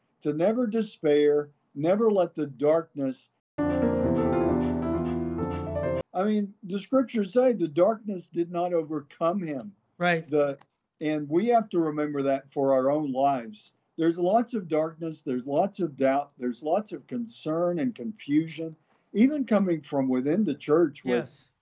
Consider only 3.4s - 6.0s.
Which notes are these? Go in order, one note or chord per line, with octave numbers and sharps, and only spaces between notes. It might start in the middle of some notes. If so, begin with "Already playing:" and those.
F2 D3 D4
C4
A#3
C4
E2 C3 E3
A4
G4
F4
E4
E2 C3 E3 D4
E4
E2 E3 F4
F2 D3 A4
E5
D5
C3 E3 C5